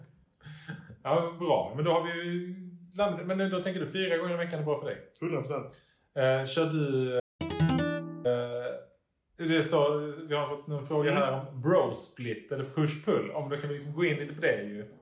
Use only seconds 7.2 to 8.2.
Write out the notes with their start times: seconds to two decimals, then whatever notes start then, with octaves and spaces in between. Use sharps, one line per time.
7.41 E4
7.50 G#4
7.59 E3
7.69 C4
7.78 D4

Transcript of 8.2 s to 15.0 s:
Eh, det står, vi har fått en fråga här om bro-split eller push-pull. Om du kan liksom gå in lite på det ju.